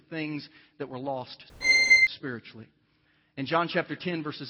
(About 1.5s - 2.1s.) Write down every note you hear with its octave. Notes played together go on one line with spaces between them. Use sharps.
C7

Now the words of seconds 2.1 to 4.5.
spiritually. In John chapter 10, verses